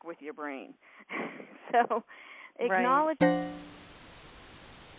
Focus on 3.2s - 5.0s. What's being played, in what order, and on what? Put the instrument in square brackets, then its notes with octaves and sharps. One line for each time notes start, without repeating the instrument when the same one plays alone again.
[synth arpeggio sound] F3 D4 C5 F#5 A#6